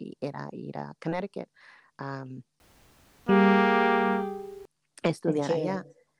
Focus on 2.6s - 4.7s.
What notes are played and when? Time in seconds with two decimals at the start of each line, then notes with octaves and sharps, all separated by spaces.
3.29 G3 A#3 G4 G#4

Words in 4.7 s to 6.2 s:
estudiar allá.